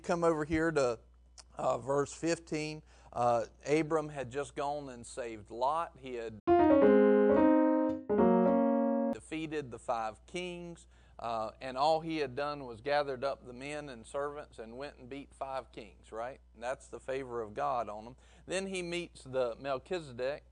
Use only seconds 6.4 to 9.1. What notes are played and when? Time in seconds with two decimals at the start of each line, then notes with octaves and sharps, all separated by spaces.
6.47 F4
6.59 D#4
6.70 C#4
6.81 G#3 C4
7.29 C#4
7.36 C4 D#4
8.09 G#3
8.18 F#3 A#3
8.45 A#3 C#4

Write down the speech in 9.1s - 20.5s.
defeated the five kings, uh, and all he had done was gathered up the men and servants and went and beat five kings, right? And that's the favor of God on him. Then he meets the Melchizedek,